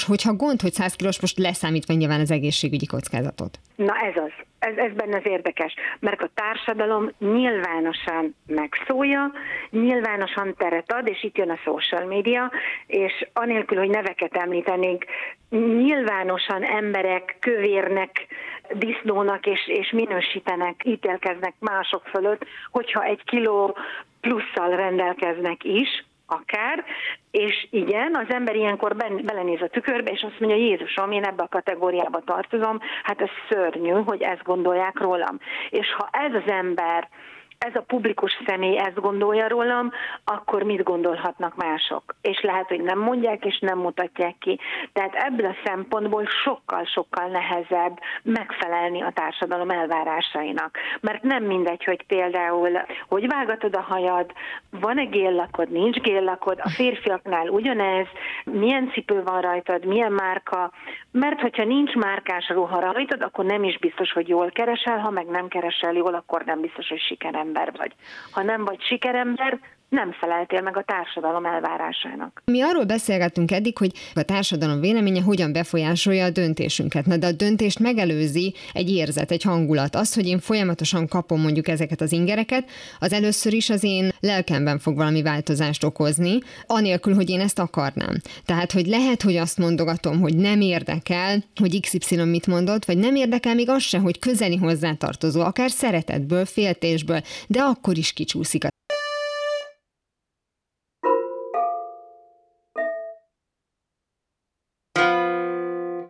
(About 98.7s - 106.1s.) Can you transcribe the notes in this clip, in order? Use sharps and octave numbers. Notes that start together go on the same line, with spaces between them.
D5
F4 F#4 A#4 C5 B5
G#4 A4 F5 G#5
A4 E5
F3 B3